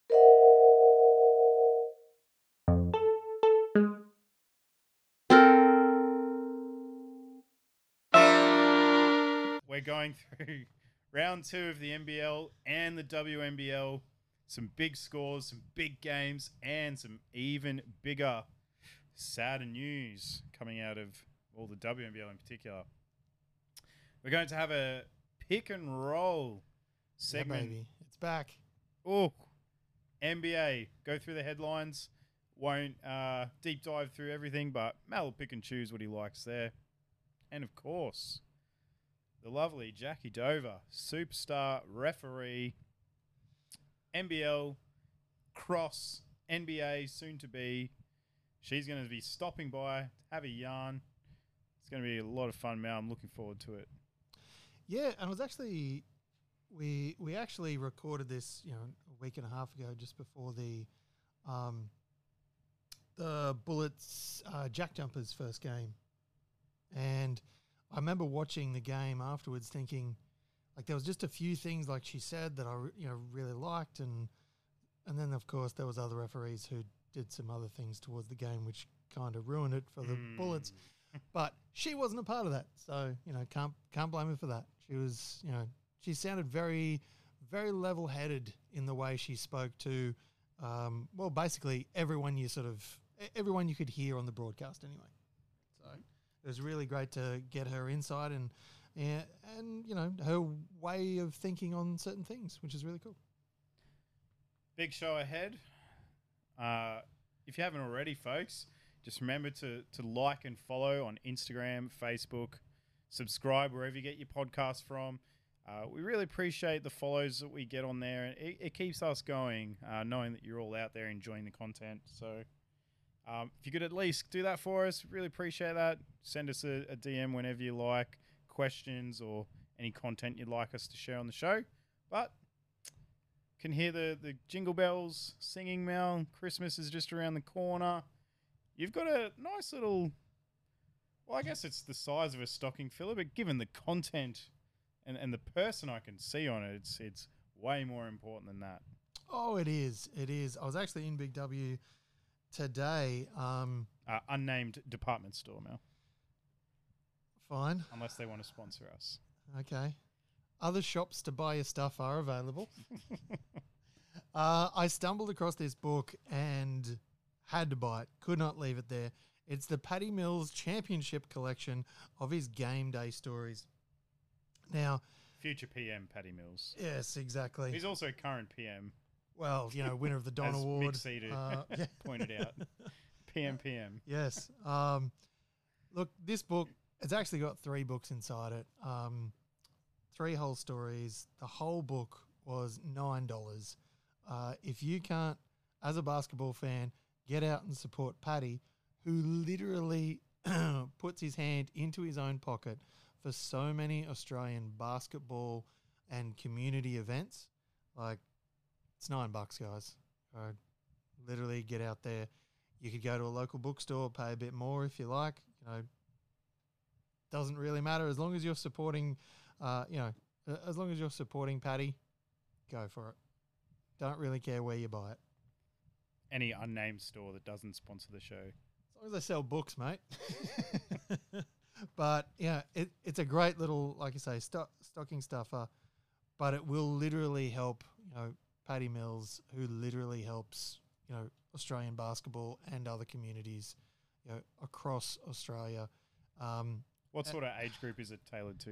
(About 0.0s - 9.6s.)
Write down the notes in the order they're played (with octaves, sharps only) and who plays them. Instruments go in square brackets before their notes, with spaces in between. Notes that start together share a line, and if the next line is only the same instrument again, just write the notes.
[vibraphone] A#4 C5 D#5 E5 F#5
[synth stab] F2
A4
A4
G#3
[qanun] C4 A4 A#4
[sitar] F3 G3 F4 [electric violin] D4 A#4 [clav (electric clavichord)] E5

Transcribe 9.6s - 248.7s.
we're going through round two of the NBL and the WNBL. Some big scores, some big games, and some even bigger, sadder news coming out of all the WNBL in particular. We're going to have a pick and roll Yeah, segment. baby, it's back. Oh, NBA. Go through the headlines. Won't uh, deep dive through everything, but Mal will pick and choose what he likes there. And of course, the lovely Jackie Dover, superstar referee, NBL, cross, NBA, soon to be. She's going to be stopping by, to have a yarn. It's going to be a lot of fun, Mal. I'm looking forward to it. Yeah, and it was actually we we actually recorded this, you know, a week and a half ago, just before the um, the Bullets uh, Jack Jumpers first game, and I remember watching the game afterwards, thinking like there was just a few things like she said that I you know really liked, and and then of course there was other referees who did some other things towards the game which kind of ruined it for the Bullets but she wasn't a part of that. So you know, can't can't blame her for that. She was, you know, she sounded very, very level headed in the way she spoke to, um, well, basically everyone you sort of everyone you could hear on the broadcast anyway. So it was really great to get her insight and and, and you know her way of thinking on certain things, which is really cool. Big show ahead. Uh, if you haven't already, folks, just remember to to like and follow on Instagram, Facebook, subscribe wherever you get your podcast from. Uh, we really appreciate the follows that we get on there, and it, it keeps us going, uh, knowing that you're all out there enjoying the content. So, um, if you could at least do that for us, really appreciate that. Send us a, a DM whenever you like, questions or any content you'd like us to share on the show. But can hear the, the jingle bells singing Mel. Christmas is just around the corner. You've got a nice little. Well, I guess it's the size of a stocking filler, but given the content and, and the person I can see on it, it's it's way more important than that. Oh, it is. It is. I was actually in Big W today. Um, Uh, unnamed department store, Mel, fine. unless they want to sponsor us. Okay. Other shops to buy your stuff are available. uh, I stumbled across this book and had to buy it. Could not leave it there. It's the Paddy Mills Championship collection of his game day stories. Now, Future PM Paddy Mills. yes, exactly. He's also current PM, well, you know, winner of the Don as Award. Mick Cedar Uh, yeah. pointed out. PM PM. Yes. Um, look, this book, it's actually got three books inside it. Um, three whole stories. The whole book was $9. Uh, if you can't, as a basketball fan, get out and support Paddy, who literally puts his hand into his own pocket for so many Australian basketball and community events. Like, it's nine bucks, guys. Uh, literally get out there. You could go to a local bookstore, pay a bit more if you like. You know, doesn't really matter as long as you're supporting. Uh, you know, as long as you're supporting Paddy, go for it. Don't really care where you buy it. Any unnamed store that doesn't sponsor the show. As long as they sell books, mate. but yeah, it, it's a great little, like you say, sto- stocking stuffer. But it will literally help, you know, Paddy Mills, who literally helps, you know, Australian basketball and other communities, you know, across Australia. Um, What sort of age group is it tailored to?